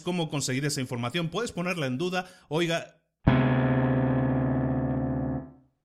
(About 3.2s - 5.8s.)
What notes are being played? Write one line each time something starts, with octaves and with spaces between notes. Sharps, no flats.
D2 C3 G#3 B3